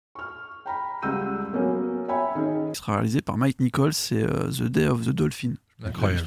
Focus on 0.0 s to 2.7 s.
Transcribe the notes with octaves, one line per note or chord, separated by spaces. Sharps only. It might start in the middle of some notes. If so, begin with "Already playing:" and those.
C#6 F6
G5 A#5 B5
C#2 G3 F#5 E6 G6 D#7
F#3 A#3 B3 C#4
C#5 E5 G5 G#5 B5
D#3 C#4 D#4 G#4